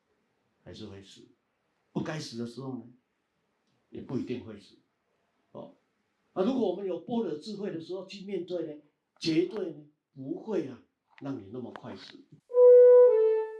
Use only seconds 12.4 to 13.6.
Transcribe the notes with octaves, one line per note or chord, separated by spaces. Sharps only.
B4
A4